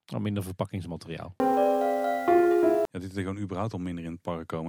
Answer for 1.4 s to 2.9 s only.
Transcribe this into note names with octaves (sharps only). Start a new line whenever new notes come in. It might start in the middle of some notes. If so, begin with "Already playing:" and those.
Already playing: C4 G#4 B4
D5
F5
F5
F4 G#4
G#4
E4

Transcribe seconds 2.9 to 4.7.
Ja, dit er gewoon überhaupt al minder in het park komen.